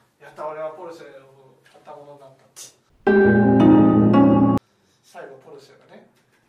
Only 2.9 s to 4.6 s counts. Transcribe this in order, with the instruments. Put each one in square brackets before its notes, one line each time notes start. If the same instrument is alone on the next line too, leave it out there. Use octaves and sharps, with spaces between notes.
[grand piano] G#3 [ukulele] G4
[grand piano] A#2
C4
[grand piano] F3 [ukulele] D#4
[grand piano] G#3
A#2
[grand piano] C4 [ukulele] C#4
[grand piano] F3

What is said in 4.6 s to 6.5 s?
最後ポルシェがね